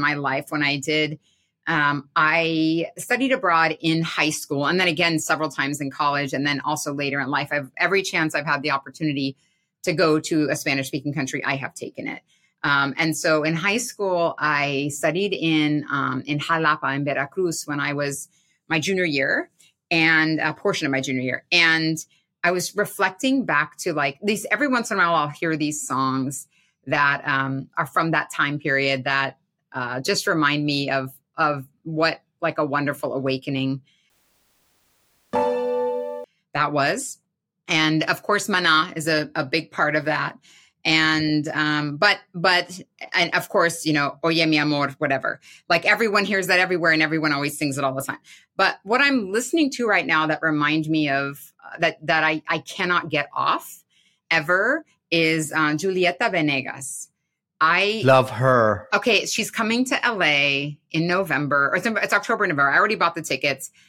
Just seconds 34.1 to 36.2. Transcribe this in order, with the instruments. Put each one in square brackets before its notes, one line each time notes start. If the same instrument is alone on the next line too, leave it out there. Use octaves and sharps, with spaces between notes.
[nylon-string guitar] B3 [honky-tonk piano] D5 A5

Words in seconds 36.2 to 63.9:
that was. And of course, Mana is a, a big part of that. And, um, but, but, and of course, you know, Oye mi amor, whatever. Like everyone hears that everywhere and everyone always sings it all the time. But what I'm listening to right now that remind me of uh, that, that I, I cannot get off ever is uh, Julieta Venegas. I love her. Okay, she's coming to LA in November, or it's, it's October, November. I already bought the tickets.